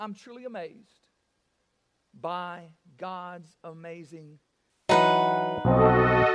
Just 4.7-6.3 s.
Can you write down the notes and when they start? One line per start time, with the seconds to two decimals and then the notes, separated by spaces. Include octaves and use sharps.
4.89 E3 F#3 D#4 B4 F#5
5.65 B1 F3 C4 F#4 A4 D#5